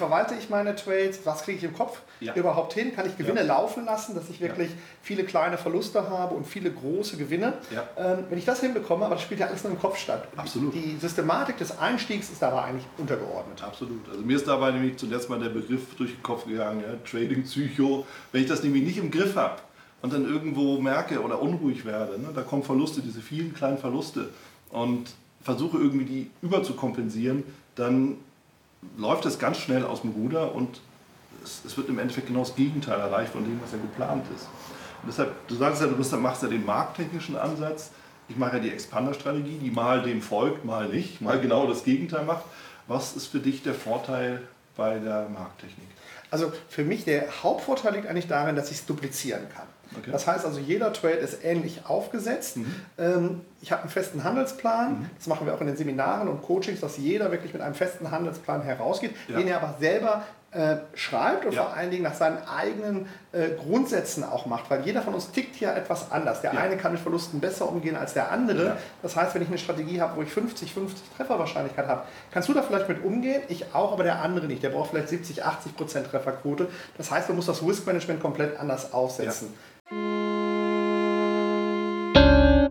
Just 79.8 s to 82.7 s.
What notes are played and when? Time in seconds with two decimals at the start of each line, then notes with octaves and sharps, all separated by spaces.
79.92 G#3 F4
82.16 G1 C#2 C#4 D4 G6